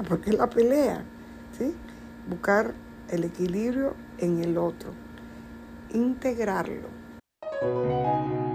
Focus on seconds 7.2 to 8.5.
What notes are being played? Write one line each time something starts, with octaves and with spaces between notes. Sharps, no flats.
D#5
C#5
B2 B4
B4
C#2
F#5
D#4 G#5
B2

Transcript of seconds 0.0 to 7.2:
por qué la pelea, ¿sí? Buscar el equilibrio en el otro, integrarlo.